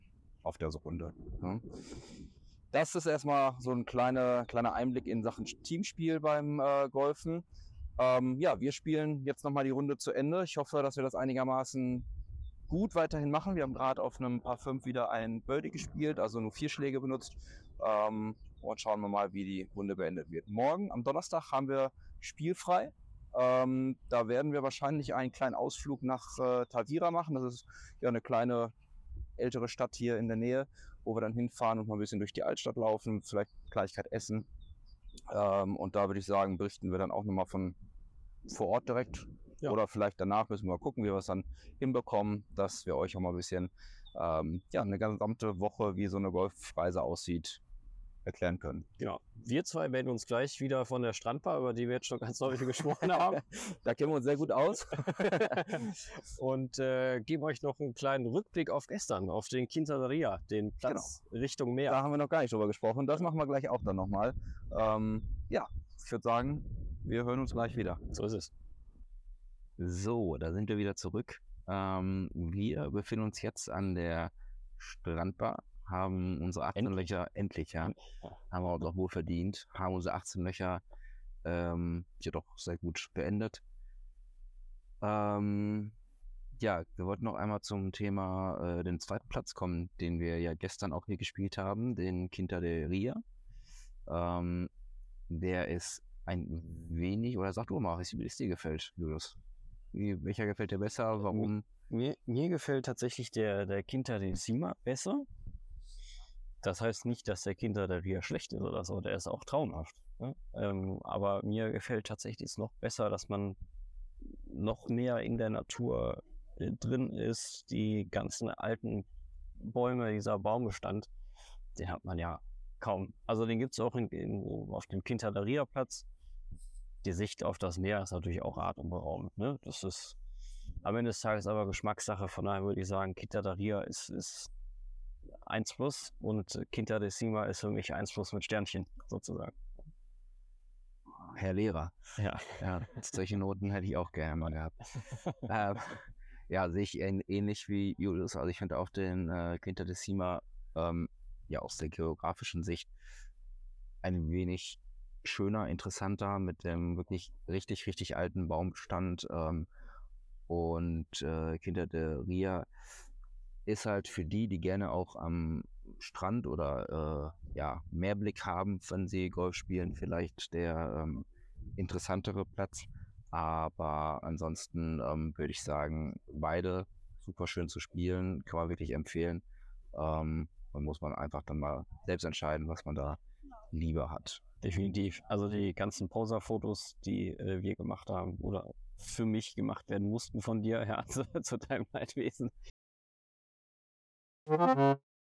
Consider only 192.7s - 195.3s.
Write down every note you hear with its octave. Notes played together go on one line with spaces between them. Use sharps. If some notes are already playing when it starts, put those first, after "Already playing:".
D#3
F3
C4
C#3